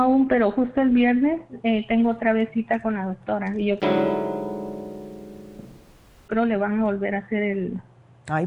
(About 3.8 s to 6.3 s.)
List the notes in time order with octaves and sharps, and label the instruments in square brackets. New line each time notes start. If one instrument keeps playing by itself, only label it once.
[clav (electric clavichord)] G#2 D3 F#3 G3 E4